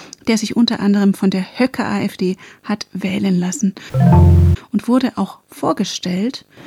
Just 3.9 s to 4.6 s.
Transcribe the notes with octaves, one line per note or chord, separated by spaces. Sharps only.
C3
F3
D#3
F2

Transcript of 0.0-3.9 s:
der sich unter anderem von der Höcke AfD hat wählen lassen